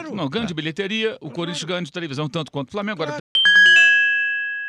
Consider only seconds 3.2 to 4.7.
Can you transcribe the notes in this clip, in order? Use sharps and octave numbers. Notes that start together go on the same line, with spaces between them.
G7
G#6
G#6
F#7
E7